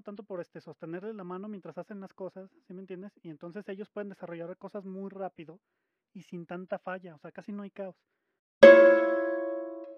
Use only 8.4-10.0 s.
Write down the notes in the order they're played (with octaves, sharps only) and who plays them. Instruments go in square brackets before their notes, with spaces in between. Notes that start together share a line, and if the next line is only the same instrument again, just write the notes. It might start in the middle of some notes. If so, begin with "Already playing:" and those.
[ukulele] E4 F4 C#5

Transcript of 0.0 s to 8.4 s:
tanto por este sostenerle la mano mientras hacen las cosas, ¿sí me entiendes? Y entonces ellos pueden desarrollar cosas muy rápido y sin tanta falla, o sea, casi no hay caos.